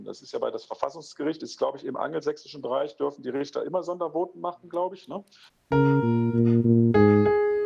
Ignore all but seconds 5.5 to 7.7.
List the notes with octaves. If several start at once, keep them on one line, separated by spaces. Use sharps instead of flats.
C#3 A#4
A#2
A#2
A#2
G#2 G#4
G#4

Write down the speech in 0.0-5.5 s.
Das ist ja bei das Verfassungsgericht, ist glaube ich im angelsächsischen Bereich dürfen die Richter immer Sondervoten machen, glaube ich, ne?